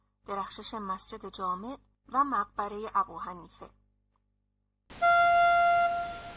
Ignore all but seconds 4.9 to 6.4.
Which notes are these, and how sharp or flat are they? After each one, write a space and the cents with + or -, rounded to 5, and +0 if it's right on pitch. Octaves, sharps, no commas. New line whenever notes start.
F5 -15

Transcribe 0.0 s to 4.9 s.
درخشش مسجد جامع و مقبره ابو حنیفه.